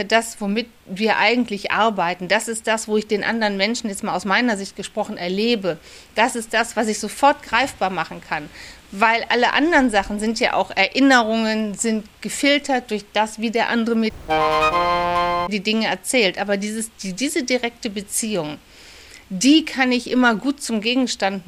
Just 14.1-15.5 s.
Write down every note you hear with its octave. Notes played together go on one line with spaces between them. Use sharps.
D#3 G5
C6
C6
D#6
F3 C6
C6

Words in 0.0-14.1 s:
das, womit wir eigentlich arbeiten. Das ist das, wo ich den anderen Menschen jetzt mal aus meiner Sicht gesprochen erlebe. Das ist das, was ich sofort greifbar machen kann. Weil alle anderen Sachen sind ja auch Erinnerungen, sind gefiltert durch das, wie der andere mir